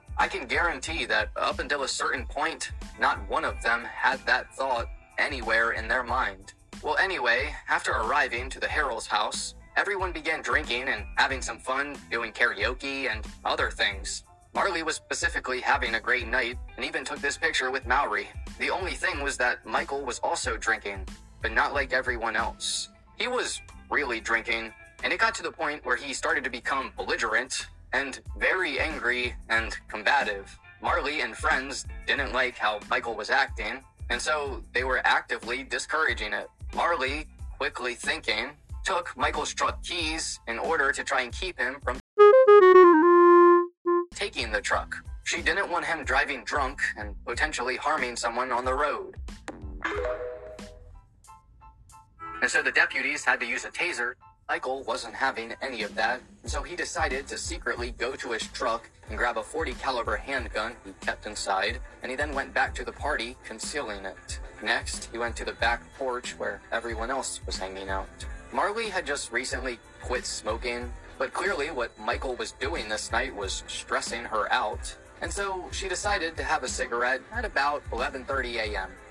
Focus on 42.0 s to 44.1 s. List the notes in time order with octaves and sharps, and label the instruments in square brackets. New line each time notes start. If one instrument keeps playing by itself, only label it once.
[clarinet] G#4
C5
G#4
F#4
F#4
F4
D#4
F4
F4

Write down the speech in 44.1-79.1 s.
taking the truck. She didn't want him driving drunk and potentially harming someone on the road. And so the deputies had to use a taser. Michael wasn't having any of that, so he decided to secretly go to his truck and grab a 40 caliber handgun he kept inside, and he then went back to the party, concealing it. Next, he went to the back porch where everyone else was hanging out. Marley had just recently quit smoking, but clearly what Michael was doing this night was stressing her out, and so she decided to have a cigarette at about 11:30 a.m.